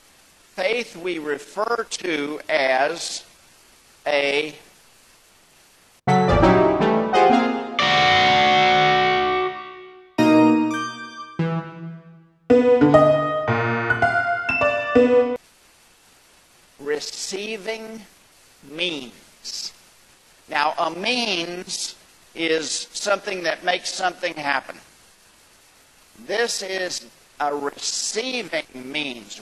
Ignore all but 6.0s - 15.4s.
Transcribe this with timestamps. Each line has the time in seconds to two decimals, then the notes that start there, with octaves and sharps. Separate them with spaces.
6.07 C#3 F#3 A4 B6
6.28 G#1 E2 A#2 F3 D5
6.42 F#3 C#4 D#4 E4 G4
6.80 E3 G3 A3
7.13 F4 G4 G#4 C5 D#5 F#5
7.30 A#3 C4 G#4 F5
7.80 F#4 D5
10.18 B2 A#3 D#4 D#5 A#5 D#7
10.71 D6 G6
11.39 E3
12.50 B3
12.81 D3
12.94 D#5
13.48 A#2
13.90 F#6
14.02 F5
14.49 E7
14.61 D5
14.95 B3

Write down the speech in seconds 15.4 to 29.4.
receiving means. Now, a means is something that makes something happen. This is a receiving means.